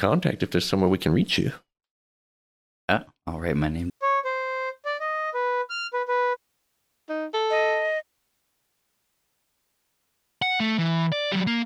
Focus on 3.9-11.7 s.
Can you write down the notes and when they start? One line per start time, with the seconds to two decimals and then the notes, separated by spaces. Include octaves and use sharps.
4.02 C#5
4.25 C5
4.85 D5
5.00 D#5
5.34 B4
5.70 F6
5.93 B4
6.08 B4
7.09 D#4
7.33 A4
7.50 D#5
10.42 F#5
10.60 A3
10.78 E3
11.12 D5
11.32 F#3 G3
11.47 A#3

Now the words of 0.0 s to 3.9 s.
contact if there's somewhere we can reach you." Uh, I'll write my name